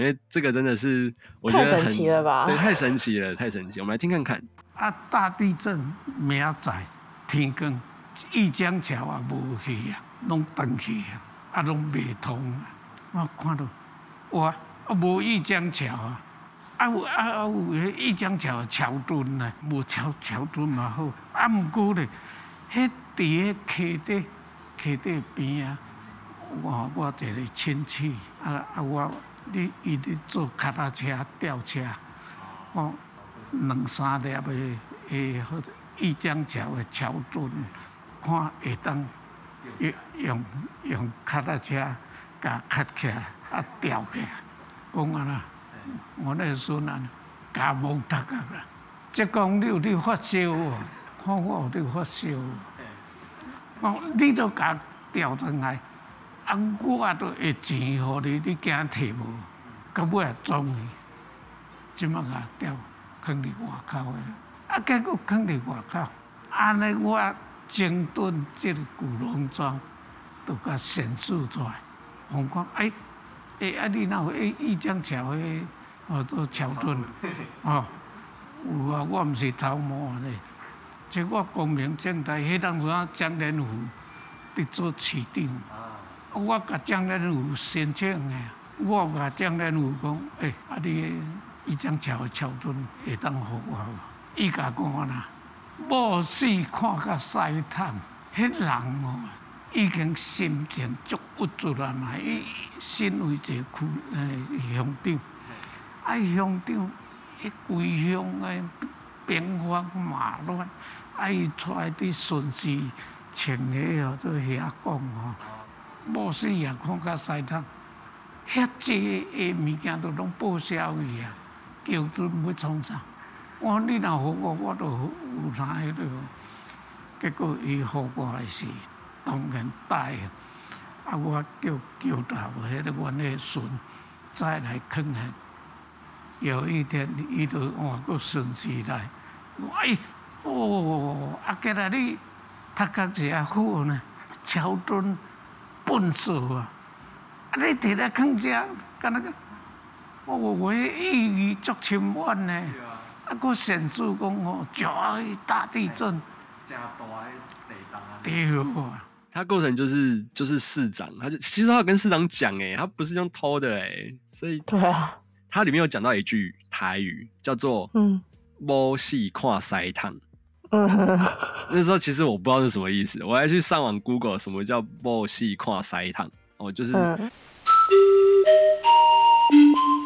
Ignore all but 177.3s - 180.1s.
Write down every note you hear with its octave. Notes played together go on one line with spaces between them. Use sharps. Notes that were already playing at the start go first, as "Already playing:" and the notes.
E6
G4
D#5
A#5
D4
C6